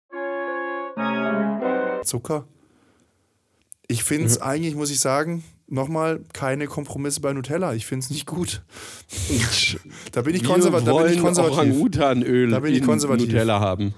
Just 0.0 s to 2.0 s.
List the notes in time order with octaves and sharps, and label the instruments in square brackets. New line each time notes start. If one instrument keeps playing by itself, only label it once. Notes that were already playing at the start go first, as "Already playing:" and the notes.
[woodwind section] C#4 F4 C#5
[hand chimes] C5
[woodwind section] C3 C#4 [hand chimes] A3 [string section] A#5 D#6 G#6
[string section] C#3 G#3 [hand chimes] E5
[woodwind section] F#3 D#4 F#5 [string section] G3 C4 C5 [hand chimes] B4 D#5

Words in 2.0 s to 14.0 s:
Zucker. Ich finde es mhm. eigentlich, muss ich sagen, nochmal keine Kompromisse bei Nutella. Ich finde es nicht gut. da bin ich, konserva da bin ich konservativ. Da bin ich konservativ. Nutella haben.